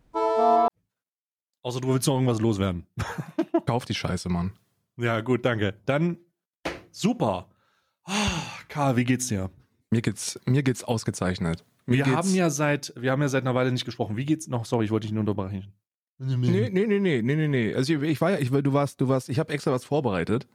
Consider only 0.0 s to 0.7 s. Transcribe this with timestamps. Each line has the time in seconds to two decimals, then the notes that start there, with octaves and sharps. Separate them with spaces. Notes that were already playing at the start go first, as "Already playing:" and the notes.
0.15 E4 A4
0.37 A#3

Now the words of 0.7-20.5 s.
Außer du willst noch irgendwas loswerden. Kauf die Scheiße, Mann. Ja, gut, danke. Dann super. Ah, Karl, wie geht's dir? Mir geht's, mir geht's ausgezeichnet. Mir Wir geht's, haben ja seit, wir haben ja seit einer Weile nicht gesprochen. Wie geht's noch? Sorry, ich wollte dich nur unterbrechen. Nee, nee, nee, nee, nee, nee, nee. Also ich, ich war ja, ich, du warst, du warst, ich habe extra was vorbereitet,